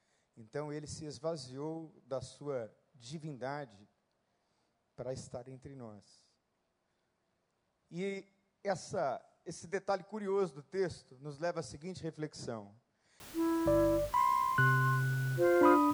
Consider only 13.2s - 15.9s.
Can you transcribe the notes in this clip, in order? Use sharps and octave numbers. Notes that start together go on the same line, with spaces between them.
E4
G1 D5
B5 C6
C3 F#6
F4 C5
D4 B5 D#6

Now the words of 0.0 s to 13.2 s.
Então ele se esvaziou da sua divindade para estar entre nós. E essa, esse detalhe curioso do texto nos leva à seguinte reflexão: